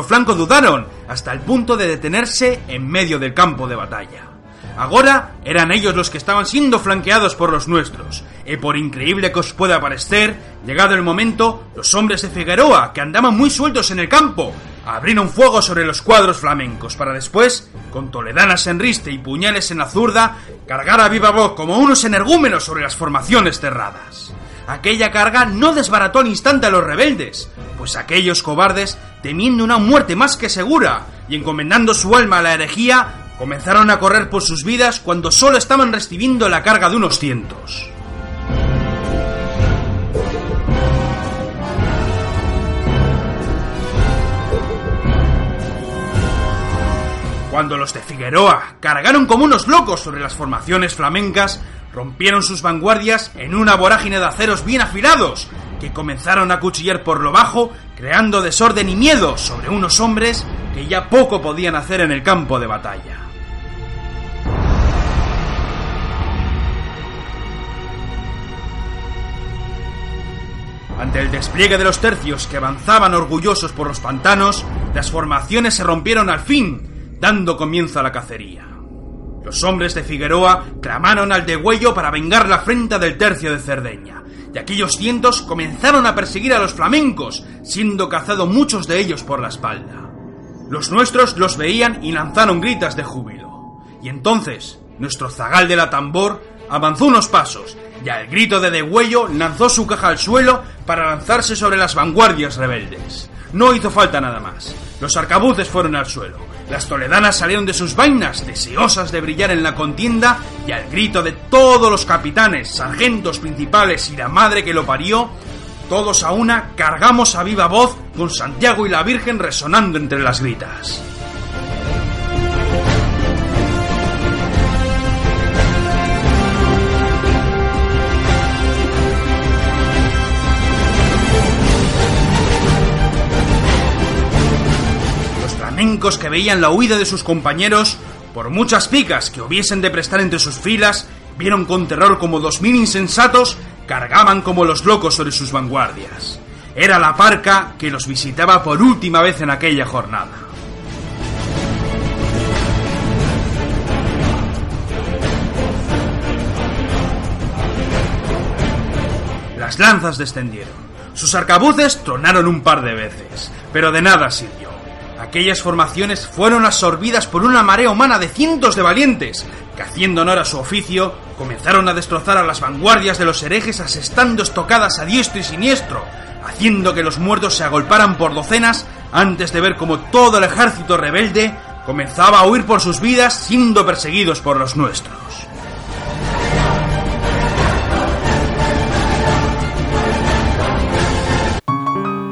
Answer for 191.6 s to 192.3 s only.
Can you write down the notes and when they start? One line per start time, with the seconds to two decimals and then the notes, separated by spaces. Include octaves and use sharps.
191.68 C#3 C#6
191.86 C#6
191.95 G3
192.05 D#6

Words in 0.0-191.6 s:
flanco dudaron, hasta el punto de detenerse en medio del campo de batalla. Ahora eran ellos los que estaban siendo flanqueados por los nuestros, y por increíble que os pueda parecer, llegado el momento, los hombres de Figueroa, que andaban muy sueltos en el campo, abrieron fuego sobre los cuadros flamencos para después, con toledanas en riste y puñales en la zurda, cargar a viva voz como unos energúmenos sobre las formaciones cerradas. Aquella carga no desbarató al instante a los rebeldes, pues aquellos cobardes, temiendo una muerte más que segura y encomendando su alma a la herejía, comenzaron a correr por sus vidas cuando solo estaban recibiendo la carga de unos cientos. Cuando los de Figueroa cargaron como unos locos sobre las formaciones flamencas, rompieron sus vanguardias en una vorágine de aceros bien afilados, que comenzaron a cuchillar por lo bajo, creando desorden y miedo sobre unos hombres que ya poco podían hacer en el campo de batalla. Ante el despliegue de los tercios que avanzaban orgullosos por los pantanos, las formaciones se rompieron al fin, dando comienzo a la cacería. Los hombres de Figueroa clamaron al degüello para vengar la afrenta del tercio de Cerdeña, y aquellos cientos comenzaron a perseguir a los flamencos, siendo cazados muchos de ellos por la espalda. Los nuestros los veían y lanzaron gritas de júbilo. Y entonces, nuestro zagal de la tambor avanzó unos pasos, y al grito de degüello lanzó su caja al suelo para lanzarse sobre las vanguardias rebeldes. No hizo falta nada más. Los arcabuces fueron al suelo, las toledanas salieron de sus vainas, deseosas de brillar en la contienda, y al grito de todos los capitanes, sargentos principales y la madre que lo parió, todos a una cargamos a viva voz con Santiago y la Virgen resonando entre las gritas. Que veían la huida de sus compañeros, por muchas picas que hubiesen de prestar entre sus filas, vieron con terror como dos mil insensatos cargaban como los locos sobre sus vanguardias. Era la parca que los visitaba por última vez en aquella jornada. Las lanzas descendieron. Sus arcabuces tronaron un par de veces, pero de nada sirvió. Aquellas formaciones fueron absorbidas por una marea humana de cientos de valientes, que haciendo honor a su oficio, comenzaron a destrozar a las vanguardias de los herejes asestando estocadas a diestro y siniestro, haciendo que los muertos se agolparan por docenas antes de ver cómo todo el ejército rebelde comenzaba a huir por sus vidas siendo perseguidos por los nuestros.